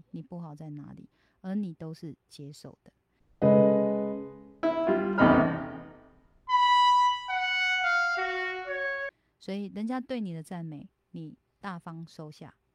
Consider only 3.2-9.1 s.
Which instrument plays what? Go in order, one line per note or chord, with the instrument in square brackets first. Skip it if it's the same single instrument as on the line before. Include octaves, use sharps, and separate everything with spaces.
[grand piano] C#3 G#3 A4 B4 D#5
[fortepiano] E4
G3 F4
A1 E2 C3 D#4 B5 F6
[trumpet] B5
F#5
F5
F#4
C#5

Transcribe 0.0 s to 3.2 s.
你不好在哪里？而你都是接受的，